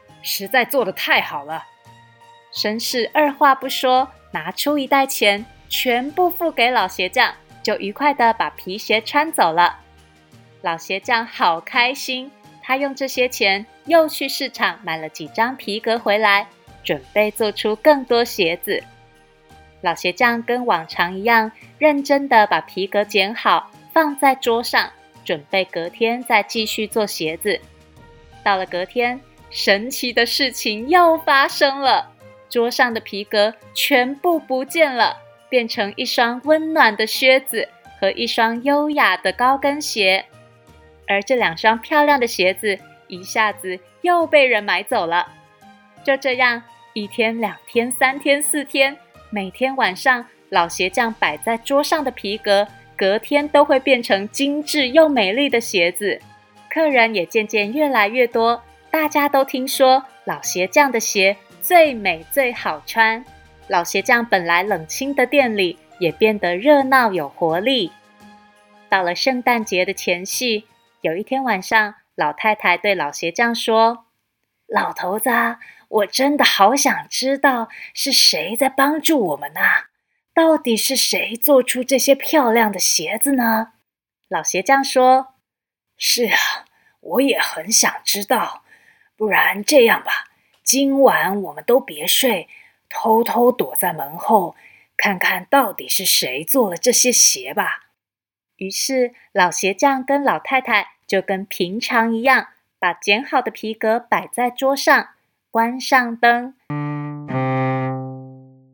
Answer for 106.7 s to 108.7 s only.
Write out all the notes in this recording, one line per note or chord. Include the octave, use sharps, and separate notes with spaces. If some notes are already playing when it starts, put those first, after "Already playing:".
Already playing: D3
C3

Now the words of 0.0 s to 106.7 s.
实在做的太好了。”绅士二话不说，拿出一袋钱，全部付给老鞋匠，就愉快地把皮鞋穿走了。老鞋匠好开心，他用这些钱又去市场买了几张皮革回来，准备做出更多鞋子。老鞋匠跟往常一样，认真地把皮革剪好，放在桌上，准备隔天再继续做鞋子。到了隔天，神奇的事情又发生了。桌上的皮革全部不见了，变成一双温暖的靴子和一双优雅的高跟鞋。而这两双漂亮的鞋子一下子又被人买走了。就这样，一天、两天、三天、四天，每天晚上，老鞋匠摆在桌上的皮革，隔天都会变成精致又美丽的鞋子。客人也渐渐越来越多，大家都听说老鞋匠的鞋。最美最好穿，老鞋匠本来冷清的店里也变得热闹有活力。到了圣诞节的前夕，有一天晚上，老太太对老鞋匠说：“老头子，我真的好想知道是谁在帮助我们啊？到底是谁做出这些漂亮的鞋子呢？”老鞋匠说：“是啊，我也很想知道。不然这样吧。”今晚我们都别睡，偷偷躲在门后，看看到底是谁做了这些鞋吧。于是，老鞋匠跟老太太就跟平常一样，把剪好的皮革摆在桌上，关上灯，